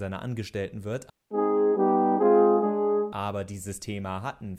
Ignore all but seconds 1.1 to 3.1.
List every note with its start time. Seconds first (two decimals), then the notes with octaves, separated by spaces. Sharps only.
1.32 G#3 C4 D#4 G#4
1.74 G3 B3 D#4 G4
2.18 G#3 C4 F4 G#4
2.60 G#3 D4 G#4